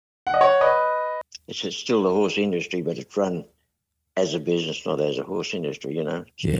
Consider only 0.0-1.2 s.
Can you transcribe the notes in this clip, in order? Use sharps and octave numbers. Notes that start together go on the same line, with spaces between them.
F#5
D#5
C#5 F#5
B4 D#5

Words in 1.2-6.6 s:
it's still the horse industry, but it's run as a business, not as a horse industry. You know, it's, Yeah.